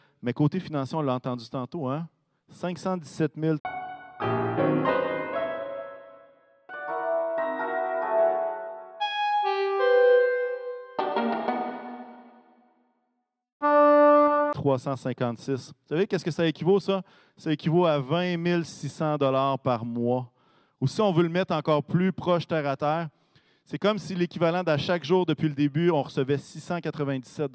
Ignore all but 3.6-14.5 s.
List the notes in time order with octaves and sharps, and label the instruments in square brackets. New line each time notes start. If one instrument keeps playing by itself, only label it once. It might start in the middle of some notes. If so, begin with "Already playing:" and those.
[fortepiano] F#5
A#1 E4 G4 G#5 D#6
D#3 F#3 C4 C#4
B4 C5 D#5 A#5 C6
C#5 E5
[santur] D5 F#5
E4 A#4 A#5 C#6
C4 D#4 E5 A#5
E4 F#4 A#4 A5
F#3 A3 G#4
C#5 F#5
[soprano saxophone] G#5
G4
[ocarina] B4 [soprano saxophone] C5
[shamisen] D4 F#4 G4
A#3 A#4
E3
B3 F#5
[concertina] D4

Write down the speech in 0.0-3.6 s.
Mais côté financier, on l'a entendu tantôt, hein? 517